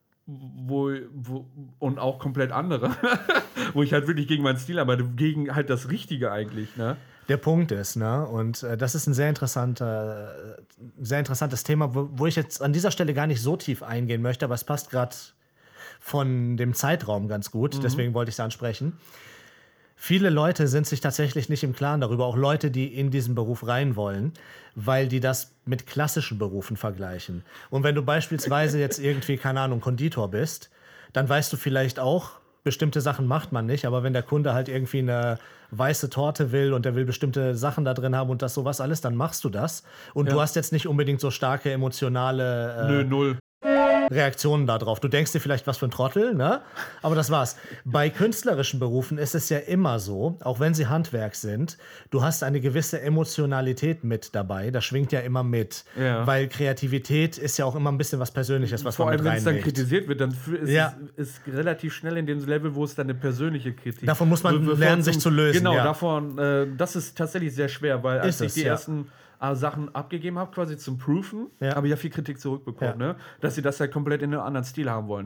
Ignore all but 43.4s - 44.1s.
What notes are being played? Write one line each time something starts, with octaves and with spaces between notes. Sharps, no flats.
C#4 D#5
A5
E5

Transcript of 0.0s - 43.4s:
Wo, wo, und auch komplett andere, wo ich halt wirklich gegen meinen Stil arbeite, gegen halt das Richtige eigentlich, ne? der Punkt ist, ne? Und äh, das ist ein sehr interessanter, äh, sehr interessantes Thema, wo, wo ich jetzt an dieser Stelle gar nicht so tief eingehen möchte, aber es passt gerade von dem Zeitraum ganz gut, deswegen wollte ich es ansprechen. Viele Leute sind sich tatsächlich nicht im Klaren darüber, auch Leute, die in diesen Beruf rein wollen, weil die das mit klassischen Berufen vergleichen. Und wenn du beispielsweise jetzt irgendwie, keine Ahnung, Konditor bist, dann weißt du vielleicht auch, bestimmte Sachen macht man nicht, aber wenn der Kunde halt irgendwie eine weiße Torte will und der will bestimmte Sachen da drin haben und das sowas alles, dann machst du das. Und du Ja. hast jetzt nicht unbedingt so starke emotionale äh, Nö, null.